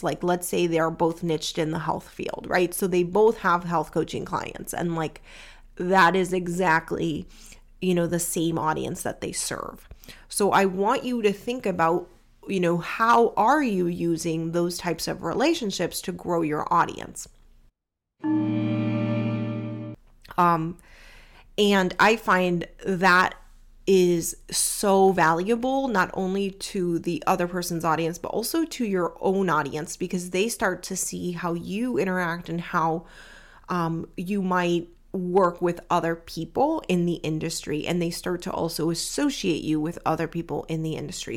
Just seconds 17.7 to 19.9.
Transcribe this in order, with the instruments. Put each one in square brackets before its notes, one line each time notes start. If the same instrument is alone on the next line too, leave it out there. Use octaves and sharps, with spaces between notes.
[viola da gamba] A#2 G3 A3 [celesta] D#4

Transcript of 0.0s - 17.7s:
Like, let's say they're both niched in the health field, right? So they both have health coaching clients, and like that is exactly, you know, the same audience that they serve. So I want you to think about, you know, how are you using those types of relationships to grow your audience?